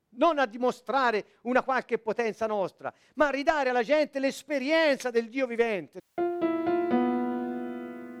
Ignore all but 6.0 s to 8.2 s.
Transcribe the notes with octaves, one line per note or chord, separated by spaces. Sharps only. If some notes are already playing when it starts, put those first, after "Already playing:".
F4
E4
F4
B3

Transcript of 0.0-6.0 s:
non a dimostrare una qualche potenza nostra, ma a ridare alla gente l'esperienza del Dio vivente